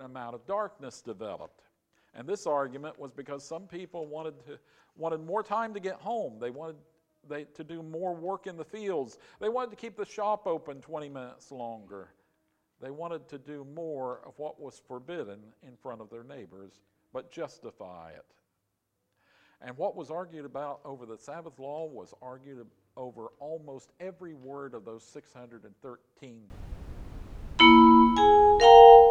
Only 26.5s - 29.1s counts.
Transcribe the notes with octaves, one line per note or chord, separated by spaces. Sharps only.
A#3 E4 B5
G#4 G#5
A#4 F5 G5 A#5